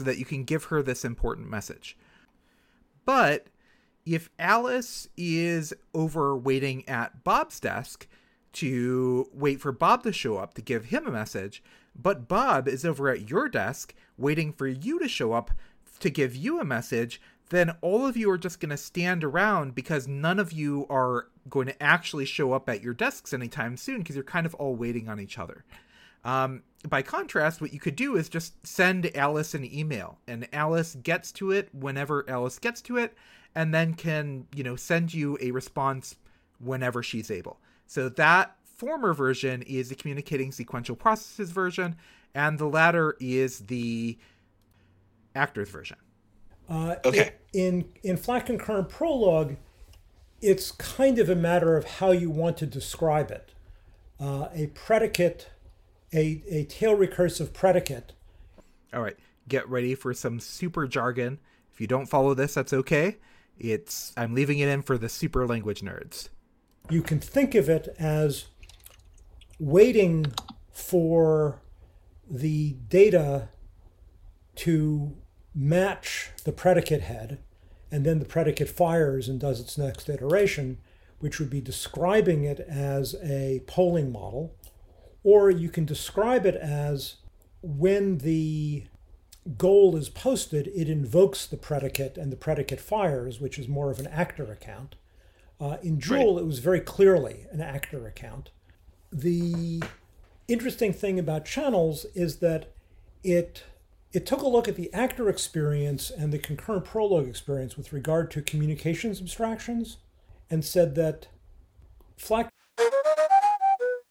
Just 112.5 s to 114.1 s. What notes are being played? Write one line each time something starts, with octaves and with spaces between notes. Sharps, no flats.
A#4
C#5
D#5
D#5
G5
G#5
G5
B4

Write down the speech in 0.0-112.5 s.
that you can give her this important message. But if Alice is over waiting at Bob's desk to wait for Bob to show up to give him a message, but Bob is over at your desk waiting for you to show up to give you a message, then all of you are just going to stand around because none of you are going to actually show up at your desks anytime soon because you're kind of all waiting on each other. Um, by contrast, what you could do is just send Alice an email, and Alice gets to it whenever Alice gets to it, and then can, you know, send you a response whenever she's able. So that former version is the communicating sequential processes version, and the latter is the actors version. Uh, okay. In in flat concurrent prolog, it's kind of a matter of how you want to describe it. Uh, a predicate a, a tail recursive predicate. All right, get ready for some super jargon. If you don't follow this, that's okay. It's I'm leaving it in for the super language nerds. You can think of it as waiting for the data to match the predicate head, and then the predicate fires and does its next iteration, which would be describing it as a polling model or you can describe it as when the goal is posted, it invokes the predicate and the predicate fires, which is more of an actor account. Uh, in Joule, right. it was very clearly an actor account. The interesting thing about channels is that it it took a look at the actor experience and the concurrent prolog experience with regard to communications abstractions and said that Flat